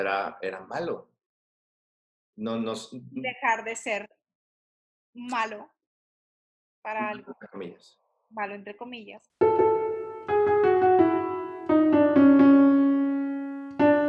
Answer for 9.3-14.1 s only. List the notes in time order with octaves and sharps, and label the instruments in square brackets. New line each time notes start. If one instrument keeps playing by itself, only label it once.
[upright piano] A4
A4
G#4
G#4
F#4
F#4
E4
D#4
D4
C#4
C#4
D4